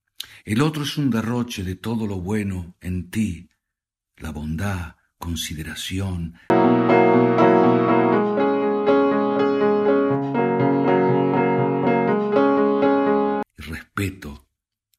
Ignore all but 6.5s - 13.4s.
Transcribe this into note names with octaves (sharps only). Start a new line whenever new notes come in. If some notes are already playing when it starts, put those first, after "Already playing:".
Already playing: B2 F#3 A#3 E4
B2
F#3 A#3 E4
B2
F#3 A#3 E4
B2
F#3 A#3 E4
G#3
C#4 G#4
G#3
C#4 G#4
G#3
C#4 G#4
G#3
C#4 G#4
C#3
F#3 A#3
C#3
F#3 A#3
C#3
F#3 A#3
C#3
F#3 A#3
G#3
C#4 G#4
G#3
C#4 G#4
G#3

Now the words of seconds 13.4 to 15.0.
y respeto.